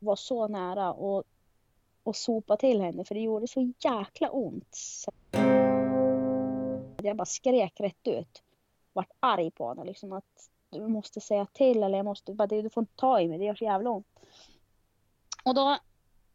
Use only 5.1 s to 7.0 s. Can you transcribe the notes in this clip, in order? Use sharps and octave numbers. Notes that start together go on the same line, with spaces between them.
G#2 C3 C4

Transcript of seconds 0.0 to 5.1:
var så nära och, och sopa till henne för det gjorde så jäkla ont. Så